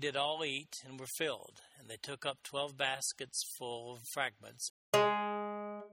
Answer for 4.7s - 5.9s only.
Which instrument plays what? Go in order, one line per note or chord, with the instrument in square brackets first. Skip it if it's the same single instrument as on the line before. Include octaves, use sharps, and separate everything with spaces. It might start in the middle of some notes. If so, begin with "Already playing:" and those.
[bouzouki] G#3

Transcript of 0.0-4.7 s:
did all eat and were filled. And they took up twelve baskets full of fragments